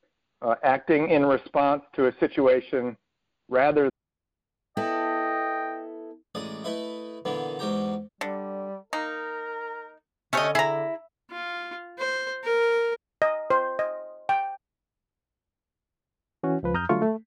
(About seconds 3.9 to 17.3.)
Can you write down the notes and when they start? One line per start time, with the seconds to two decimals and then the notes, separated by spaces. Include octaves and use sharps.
4.77 B3 E4 A4 D#5 G5
6.35 A1 G#3 D5 D#6
6.64 A3 E4 B4 D#5 E5
7.25 A#2 D3 E3 B3
7.59 E2 G#2 F#4 G4 G5 A#5
8.21 D3 G3
8.93 A#3 D#4 A#4
10.33 D3 A3 C#4 G4 C#5 D#5
10.55 E4 G#4 A#5
11.31 F4
11.99 C5
12.44 A#4
13.22 D#5
13.50 C5
13.79 D#5
14.29 G5
16.43 E3 C#4 F#4
16.63 C#2 F3 B4
16.74 F2 A#5 D#6 F6 G6
16.89 D3 F#3 G3 A3 F4 C#6
17.02 A3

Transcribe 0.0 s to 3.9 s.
uh, acting in response to a situation rather